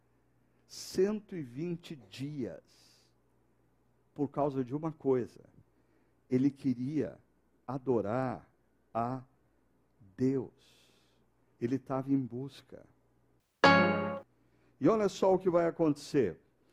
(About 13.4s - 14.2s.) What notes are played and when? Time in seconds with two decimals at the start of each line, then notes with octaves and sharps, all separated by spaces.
13.64 G2 F3 G#3 C#4 C#5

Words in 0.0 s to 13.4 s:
120 dias por causa de uma coisa. Ele queria adorar a Deus. Ele estava em busca.